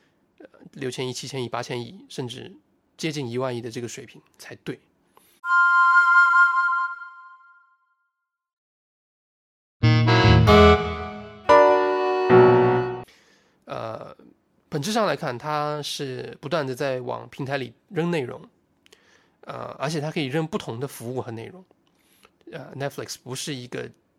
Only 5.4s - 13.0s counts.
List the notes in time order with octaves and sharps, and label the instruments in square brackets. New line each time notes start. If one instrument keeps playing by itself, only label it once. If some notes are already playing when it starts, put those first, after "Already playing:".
[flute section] C6 F6
[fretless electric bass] A#2 [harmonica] D#3
[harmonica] F#3 A#3 E4
[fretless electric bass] D#2 A2
[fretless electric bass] E2 [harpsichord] G#3 [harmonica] E5 F#5 D6
[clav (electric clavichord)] D4 [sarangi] F#4 [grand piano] A#4 D5 B5
[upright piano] A#1 B2 F#3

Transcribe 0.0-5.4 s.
呃六千亿、七千亿、八千亿，甚至。接近一万亿的这个水平才对，